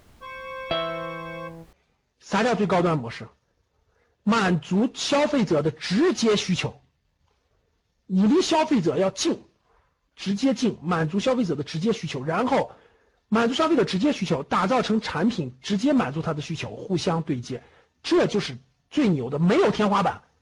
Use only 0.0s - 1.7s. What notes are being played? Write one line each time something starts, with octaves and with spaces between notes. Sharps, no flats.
C5 C#6
E3 E5